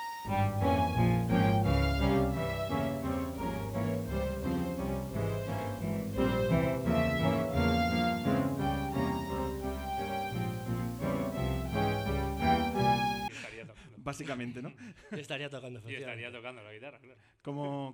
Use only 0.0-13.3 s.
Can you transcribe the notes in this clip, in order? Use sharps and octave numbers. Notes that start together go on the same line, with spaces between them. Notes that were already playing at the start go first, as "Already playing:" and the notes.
Already playing: A#5
G#1 G2 G3
F2 E3 A#3 C#4 G#5
A#1 A#2 F3
G#1 G#2 F3 A#3 C#4 G5
C#2 C#3 E3 F5
C2 C3 G3 C#4
G2 E3 G3 E5
E2 C#3 E3 A#3 C#4
E2 C#3 G3 C4 C#5
G#1 G#2 F3 A#3 C#4 A#4
G#2 E3 A#3 C#4 C#5
C#2 C3 E3 G3 C5
E2 C#3 F3 C4 C5
C2 C3 G3 C#4
G#1 G#2 E3 G#3 C5
G#1 G2 E3 A#3 C#4
G#1 G#2 E3
A#1 A#2 G3 C4 C5
C#2 C3 E3
E2 C#3 F3 A#3 E5
G#2 E3 A#3 C#4
E2 C#3 F3 A#3 F5
G2 F3 A#3
E2 C#3 E3 G#3 C4
C#2 C#3 G3 G5
E2 C3 G3 A#3 C#4 A#5
C#2 C#3 G3 C4
C#2 C3 G3 G5
G2 G3 A#3 C#4
A#1 G#2 F3 C4
A#1 A#2 F3 C4
E2 C#3 E3 G3 C4 C#5
C2 C3 F3 E5
G#2 E3 G#3 C#4 G5
C#2 C#3 G3
E2 E3 A#3 G5
C2 A#2 G3 G#5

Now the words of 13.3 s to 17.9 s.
estaría tocando. Básicamente, ¿no? Y estaría tocando, Y estaría tocando la guitarra, claro. ¿Cómo,